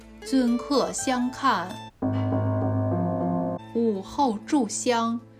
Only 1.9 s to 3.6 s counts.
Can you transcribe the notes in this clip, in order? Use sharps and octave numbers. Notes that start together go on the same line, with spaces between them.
G#1
G#1
G#1
F3
F3